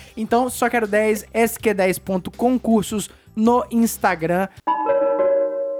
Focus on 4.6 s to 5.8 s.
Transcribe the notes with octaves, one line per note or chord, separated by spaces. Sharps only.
D#4 B5
F#4 A#4 C#5
D#4
F#4 A#4 C#5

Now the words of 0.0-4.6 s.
Então, só quero 10, SQ10.concursos no Instagram.